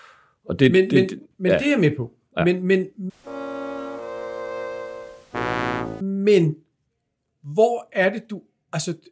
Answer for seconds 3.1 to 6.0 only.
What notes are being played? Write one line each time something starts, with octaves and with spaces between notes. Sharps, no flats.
A#2 C#4
C5
A1 B2 B3